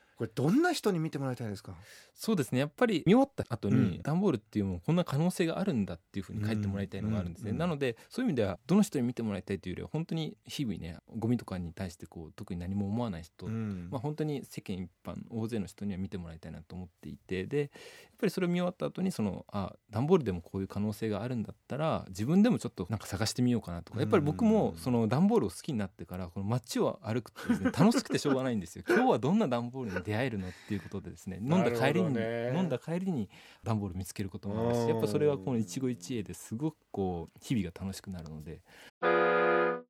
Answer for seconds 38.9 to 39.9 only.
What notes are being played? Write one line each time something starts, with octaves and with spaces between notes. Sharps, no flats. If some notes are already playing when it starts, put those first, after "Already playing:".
F3 B3 F4 G#4 D5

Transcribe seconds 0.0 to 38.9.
これどんな人に見てもらいたいですか？そうですね。やっぱり見終わった後に、段ボールっていうもこんな可能性があるんだっていうふうに書いてもらいたいのがあるんですね、なのでそういう意味ではどの人に見てもらいたいというよりは本当に日々ねゴミとかに対してこう特に何も思わない人、うん、まあ、本当に世間一般大勢の人には見てもらいたいなと思っていてでやっぱりそれを見終わった後にそのあ段ボールでもこういう可能性があるんだったら自分でもちょっとなんか探してみようかなとかやっぱり僕もその段ボールを好きになってからこの街を歩くとですね楽しくてしょうがないんですよ。今日はどんな段ボールに出会えるのっていうことでですね飲んだ帰りに、飲んだ帰りに段ボール見つけることもあるしやっぱそれはこの一期一会ですごくこう日々が楽しくなるので